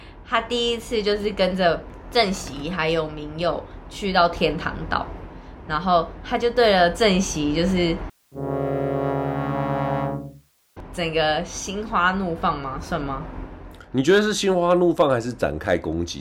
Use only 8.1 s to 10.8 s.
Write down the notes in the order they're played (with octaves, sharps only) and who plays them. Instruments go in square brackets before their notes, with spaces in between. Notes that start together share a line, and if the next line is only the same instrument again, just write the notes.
[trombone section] D2 C#3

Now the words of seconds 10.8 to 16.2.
整个心花怒放吗？算吗？你觉得是心花怒放还是展开攻击？